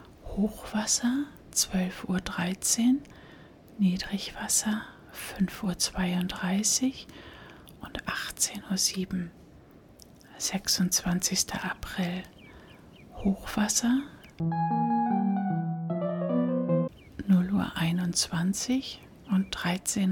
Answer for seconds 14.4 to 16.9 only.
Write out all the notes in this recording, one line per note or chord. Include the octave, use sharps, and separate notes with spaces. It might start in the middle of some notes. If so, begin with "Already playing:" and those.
Already playing: E3
G#5
A#3 G#5
G#5
F#5
G3 G5
F#5
E3
F3 E5
D5
D#5
C#5
B3 D5
C5
E3 C5